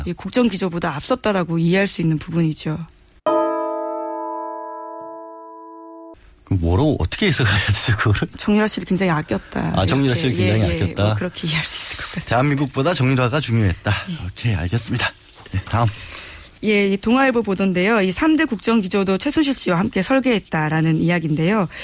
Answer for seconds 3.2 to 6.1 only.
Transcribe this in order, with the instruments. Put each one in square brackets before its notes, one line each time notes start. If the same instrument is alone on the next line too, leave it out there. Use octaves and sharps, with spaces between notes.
[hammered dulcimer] E4 A4 [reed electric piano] D#5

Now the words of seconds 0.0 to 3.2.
이 국정기조보다 앞섰다라고 이해할 수 있는 부분이죠.